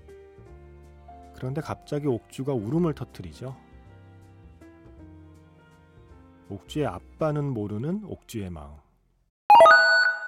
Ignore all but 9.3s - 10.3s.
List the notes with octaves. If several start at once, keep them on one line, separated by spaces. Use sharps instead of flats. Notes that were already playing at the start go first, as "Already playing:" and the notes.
G#5
A#5
E5
D#6
F#6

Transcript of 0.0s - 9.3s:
그런데 갑자기 옥주가 울음을 터뜨리죠. 옥주의 아빠는 모르는 옥주의 마음.